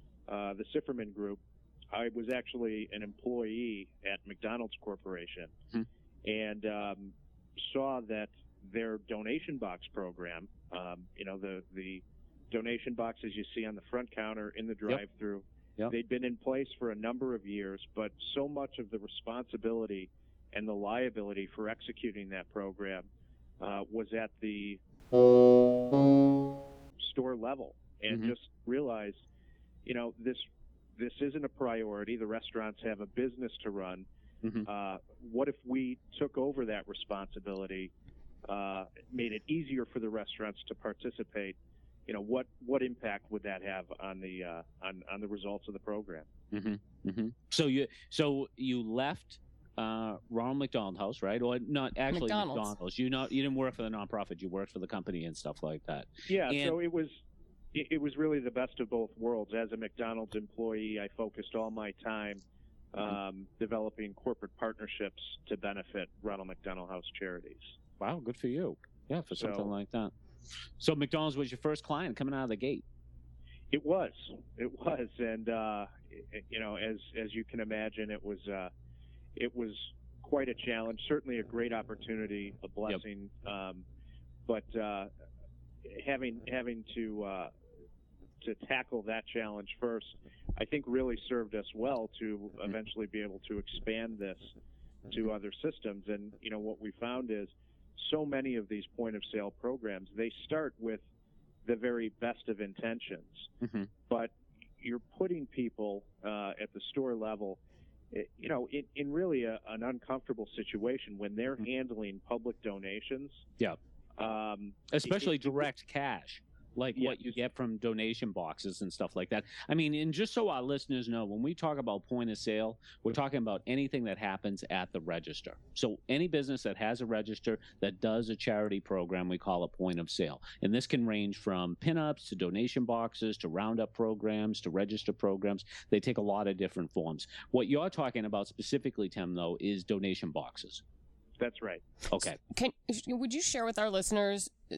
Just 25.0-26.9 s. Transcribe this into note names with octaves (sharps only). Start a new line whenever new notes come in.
B2
C#3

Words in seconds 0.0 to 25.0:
uh, the Sifferman Group, I was actually an employee at McDonald's Corporation Hmm. and um, saw that their donation box program, um, you know, the, the donation boxes you see on the front counter in the drive through, Yep. they'd been in place for a number of years, but so much of the responsibility and the liability for executing that program uh, was at the